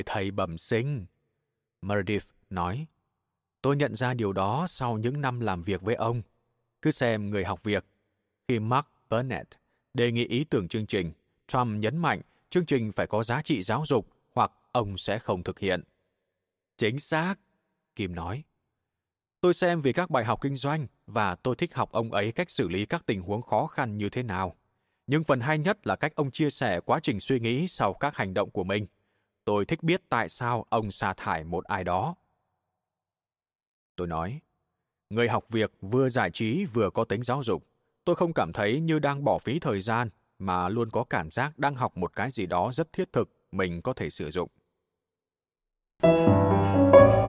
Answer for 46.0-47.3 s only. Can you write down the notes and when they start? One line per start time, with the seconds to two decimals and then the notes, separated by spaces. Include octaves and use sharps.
46.03 E3 E5
46.27 G2
46.51 G3
46.74 C#4
46.93 C#5
46.98 A1 D5